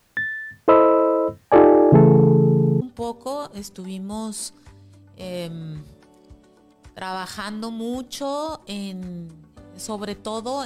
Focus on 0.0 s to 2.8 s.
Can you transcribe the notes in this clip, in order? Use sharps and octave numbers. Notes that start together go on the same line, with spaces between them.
A6
E4 A4 C5 D#5 B5 E6
D#4 F4 G4 A4 D5 G#5
C#3 E3 A3 G#4 A4